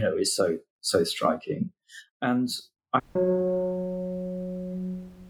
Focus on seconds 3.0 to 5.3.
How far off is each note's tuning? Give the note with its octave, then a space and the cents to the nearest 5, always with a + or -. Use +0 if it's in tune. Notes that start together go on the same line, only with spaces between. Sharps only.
F#3 -20